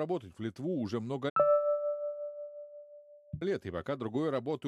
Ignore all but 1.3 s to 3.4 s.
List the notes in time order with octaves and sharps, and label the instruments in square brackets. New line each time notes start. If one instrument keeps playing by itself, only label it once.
[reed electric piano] D5 E6